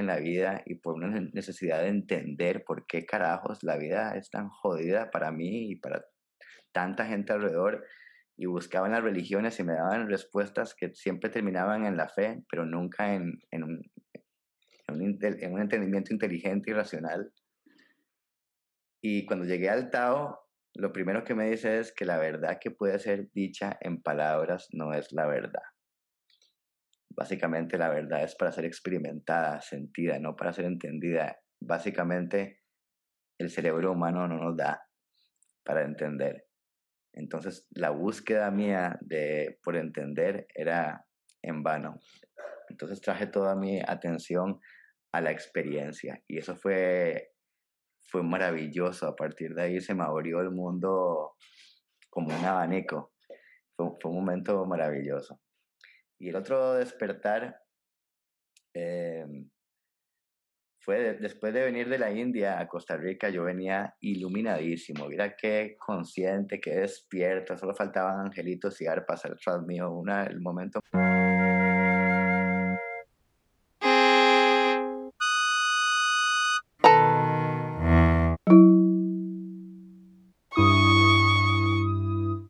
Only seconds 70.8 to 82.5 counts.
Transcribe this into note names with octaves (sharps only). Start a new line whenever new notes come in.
F#2 A#4 C#5 F5
C4 G#4
D#6 F#6
B2 D#3 A4 B4 A#5
E2
F#3 E4
G2 E4 C#6 D#6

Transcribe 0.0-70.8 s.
la vida y por una necesidad de entender por qué carajos la vida es tan jodida para mí y para tanta gente alrededor. Y buscaba en las religiones y me daban respuestas que siempre terminaban en la fe, pero nunca en, en, un, en un entendimiento inteligente y racional. Y cuando llegué al Tao, lo primero que me dice es que la verdad que puede ser dicha en palabras no es la verdad. Básicamente la verdad es para ser experimentada, sentida, no para ser entendida. Básicamente el cerebro humano no nos da para entender. Entonces la búsqueda mía de por entender era en vano. Entonces traje toda mi atención a la experiencia y eso fue fue maravilloso. A partir de ahí se me abrió el mundo como un abanico. Fue, un momento maravilloso. Y el otro despertar eh, fue después de venir de la India a Costa Rica, yo venía iluminadísimo. Mira qué consciente, qué despierto. Solo faltaban angelitos y arpas atrás mío. Una, el momento